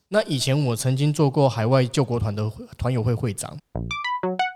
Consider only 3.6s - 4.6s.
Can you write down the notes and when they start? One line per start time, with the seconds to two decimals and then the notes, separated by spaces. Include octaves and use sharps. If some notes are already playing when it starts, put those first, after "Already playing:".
3.75 A#1
3.91 D6
4.04 B5
4.23 F#3
4.39 F#5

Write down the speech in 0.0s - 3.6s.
那以前我曾经做过海外救国团的团友会会长。